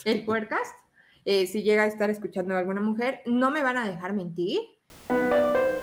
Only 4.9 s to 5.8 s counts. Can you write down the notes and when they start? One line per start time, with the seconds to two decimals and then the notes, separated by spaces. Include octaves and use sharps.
5.10 B3
5.31 D5
5.55 C5